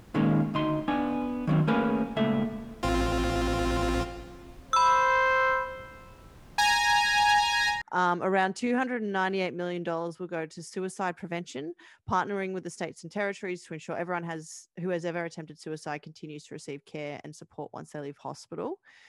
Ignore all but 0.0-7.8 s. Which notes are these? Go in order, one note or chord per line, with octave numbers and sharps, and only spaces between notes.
A#2 D#3 G#3 A#3 C#4 F4
D2 D#4 C6
B3 D4 G#5
D#3 F#3 C4
A3 A#3 C#4 G#4 A#4 B4
C#2 A#2 A3 E5
A1 C4 F4
C5 B5 E6
G#5 A#5